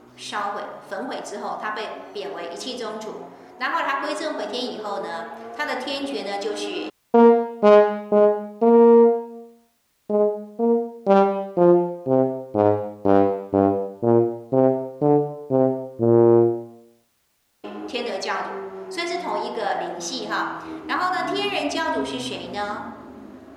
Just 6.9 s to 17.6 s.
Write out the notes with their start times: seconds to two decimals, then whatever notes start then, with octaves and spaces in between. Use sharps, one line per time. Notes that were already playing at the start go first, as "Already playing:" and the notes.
7.14 A#3
7.63 G#3
8.12 G#3
8.62 A#3
10.10 G#3
10.59 A#3
11.07 G3
11.57 F3
12.07 C3
12.55 G#2
13.05 G2
13.53 G2
14.03 A#2
14.52 C3
15.01 D3
15.51 C3
16.00 A#2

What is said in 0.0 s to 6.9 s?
烧毁焚毁之后，他被贬为一气宗主。然后他归正回天以后呢，他的天爵呢就是